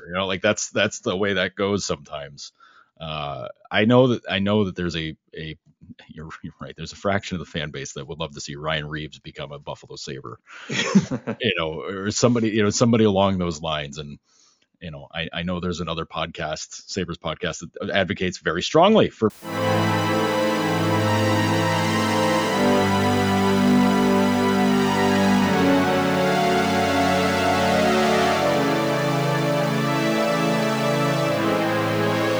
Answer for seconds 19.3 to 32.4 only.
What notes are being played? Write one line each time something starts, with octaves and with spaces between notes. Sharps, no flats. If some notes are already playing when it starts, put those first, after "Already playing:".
G#2 E3 A3 C4 B5
A#5
C6
G2 D3 G3 B3 B5
B5
A#5
G#5
F#2 D3 F#3 A3 C#4 F#5
F5
E5
D#5
D5
C#3 E3 A3
E5
A2 E3 G#3 C4
C#5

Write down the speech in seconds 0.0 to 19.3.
You know, like that's that's the way that goes sometimes. Uh, I know that I know that there's a a you're, you're, right. There's a fraction of the fan base that would love to see Ryan Reaves become a Buffalo Saber, you know, or somebody you know somebody along those lines. And you know, I, I know there's another podcast, Sabres podcast, that advocates very strongly for